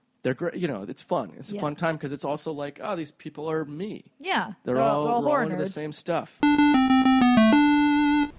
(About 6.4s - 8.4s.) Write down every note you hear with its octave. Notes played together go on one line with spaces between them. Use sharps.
D4
D4
C4
C4
C4
B3
A3
D4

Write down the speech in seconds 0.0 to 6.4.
they're great. You know, it's fun. It's a fun time because it's also like, oh, these people are me. yeah, They're, all, they're all into the same stuff.